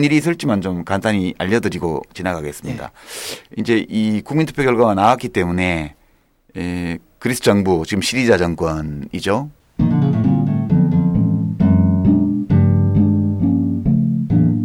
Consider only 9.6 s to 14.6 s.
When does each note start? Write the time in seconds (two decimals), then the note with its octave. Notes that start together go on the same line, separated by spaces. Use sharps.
9.79 A#2 D#3 F3 A#3
9.91 D3
10.02 C#3
10.13 A2
10.24 A#2 D3 G3 C4
10.47 A2
10.69 F2 D3 F#3 B3
10.91 F2
11.15 A2 E3 G#3 C#4
11.60 F#2 E3 G#3 C4
12.05 B2 G#3 B3 D4
12.50 G2 C#3 F3 A3
12.95 D#3 G#3 B3 D4
13.40 F3 A#3 C#4
13.85 C#3 F3 A3
14.30 E2 A2 F#3 A#3 D4